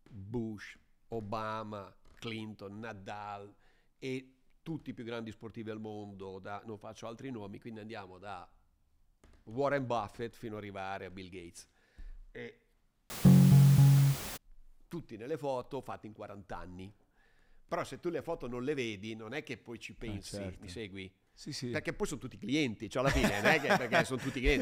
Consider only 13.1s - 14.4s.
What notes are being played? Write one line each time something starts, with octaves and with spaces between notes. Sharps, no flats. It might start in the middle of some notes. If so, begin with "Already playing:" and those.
C#3 F#3
C#3
C#3